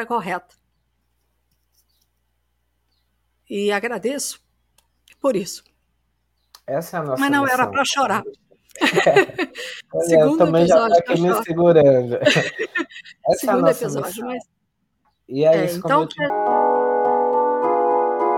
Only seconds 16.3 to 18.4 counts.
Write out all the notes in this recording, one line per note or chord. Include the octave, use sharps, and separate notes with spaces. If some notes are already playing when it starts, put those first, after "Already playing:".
Already playing: G#3 D#4 F#4
B3 D4
G#3
B3 D4
D4
F4 G#4 B4
D4
F4 G#4 B4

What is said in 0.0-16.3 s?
correta. E agradeço por isso. Essa é a nossa Mas não missão. era para chorar. Olha, eu também já estou aqui me segurando. Essa Segundo é a nossa episódio, mas. E é, é isso, como então, eu te